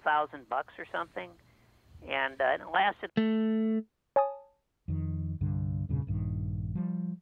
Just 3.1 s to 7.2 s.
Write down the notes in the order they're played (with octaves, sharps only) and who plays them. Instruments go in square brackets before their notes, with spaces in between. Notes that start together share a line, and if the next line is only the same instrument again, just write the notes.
[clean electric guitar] A3
[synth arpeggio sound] C#5 G#5 A5 D#6
[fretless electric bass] F2 D#3
C2 G2 D3
E2 G2 A#2 C#3
A#1 G2 D#3
F3 G3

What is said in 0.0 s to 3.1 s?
thousand bucks or something and uh, it lasted